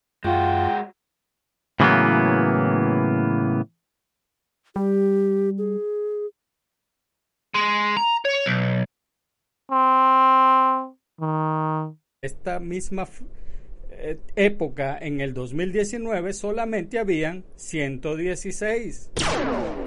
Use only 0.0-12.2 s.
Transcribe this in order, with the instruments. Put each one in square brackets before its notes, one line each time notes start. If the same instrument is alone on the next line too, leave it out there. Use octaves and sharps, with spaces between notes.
[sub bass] F#2 [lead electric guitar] G#3 F#4 [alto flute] F4 [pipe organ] G5
[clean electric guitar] A2 C#3 E3 F#3 A#3 B3
[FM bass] G3 [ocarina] G4
[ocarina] G#4
[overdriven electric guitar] G#3
A#5
C#5
B1
[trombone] C4
D#3